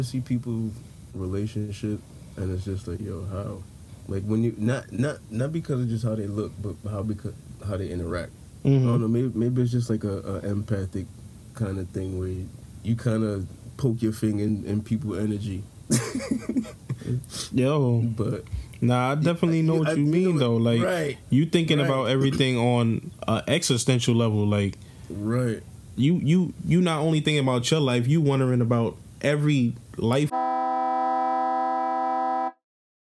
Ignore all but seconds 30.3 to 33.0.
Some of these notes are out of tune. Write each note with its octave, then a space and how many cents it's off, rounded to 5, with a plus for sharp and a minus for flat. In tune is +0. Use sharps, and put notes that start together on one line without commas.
C4 -35 E4 +0